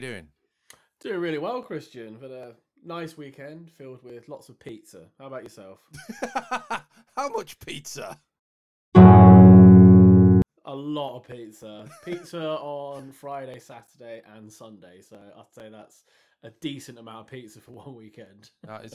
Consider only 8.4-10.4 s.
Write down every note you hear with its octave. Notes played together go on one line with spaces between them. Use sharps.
F#2 A2 F#3 F#4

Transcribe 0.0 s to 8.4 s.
doing? Doing really well, Christian. For a nice weekend filled with lots of pizza. How about yourself? how much pizza?